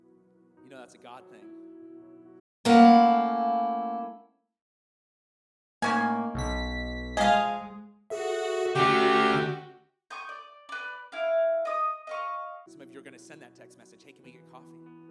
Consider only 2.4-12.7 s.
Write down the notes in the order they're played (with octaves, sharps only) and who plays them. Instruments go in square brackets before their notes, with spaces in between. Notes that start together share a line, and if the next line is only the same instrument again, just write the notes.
[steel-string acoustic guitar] A3 A#3 C#4 E4 F5 F#5
[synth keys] A2 A#3 [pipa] D#3 C#4 G#5
[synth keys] B1 B2 B6
[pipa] F3 G#4 [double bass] G#3 [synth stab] D#5 F5
[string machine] F#4 [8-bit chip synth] G#4 A4 E5
[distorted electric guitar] D3 A3 [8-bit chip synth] C#4 [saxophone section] G4
[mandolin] C#6 D#6 G6
D5
B4 D5
E4 F5
D#5 D#6
D#5 F5 C#6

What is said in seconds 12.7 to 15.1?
Some of you are going to send that text message hey, can we get coffee?